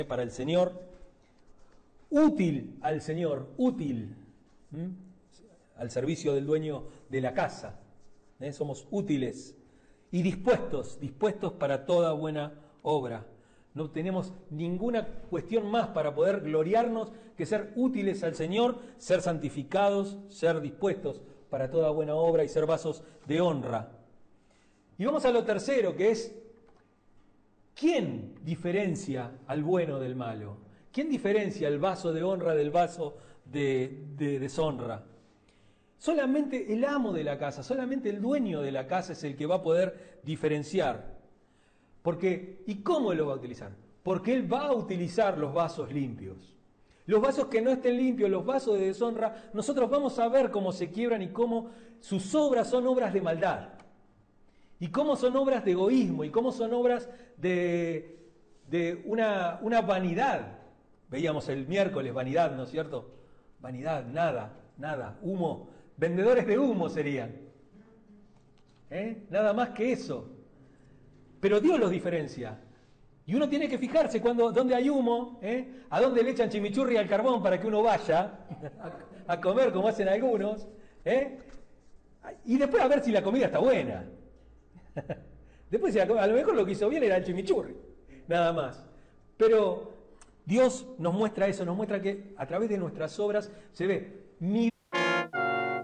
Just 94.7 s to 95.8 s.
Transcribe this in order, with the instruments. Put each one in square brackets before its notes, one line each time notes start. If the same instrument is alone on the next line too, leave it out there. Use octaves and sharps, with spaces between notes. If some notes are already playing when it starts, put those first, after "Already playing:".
[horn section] E3 F3 A#3 C#4 F4
A#2 C#3 F#4 F5